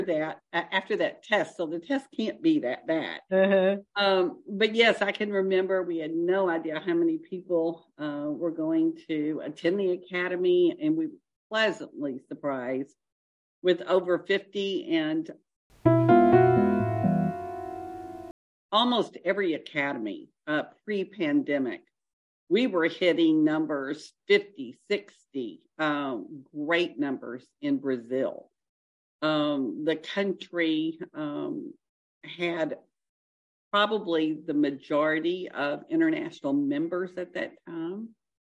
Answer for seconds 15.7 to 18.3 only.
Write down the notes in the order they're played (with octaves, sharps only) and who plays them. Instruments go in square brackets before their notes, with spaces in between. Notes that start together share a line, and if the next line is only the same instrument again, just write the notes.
[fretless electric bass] B2 [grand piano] E4
[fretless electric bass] G#3 B3 [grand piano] F4
[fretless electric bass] B2 [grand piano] F#4
[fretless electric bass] G#3 B3
A2
E3 G3 B3